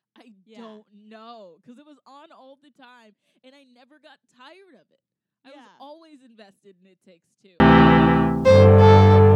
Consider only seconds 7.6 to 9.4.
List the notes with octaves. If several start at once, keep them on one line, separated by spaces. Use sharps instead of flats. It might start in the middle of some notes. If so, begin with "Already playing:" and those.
Already playing: D2 C3 E3
G2 C5
D3
A4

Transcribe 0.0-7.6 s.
I Yeah. don't know because it was on all the time and I never got tired of it. I was always invested in It Takes Two.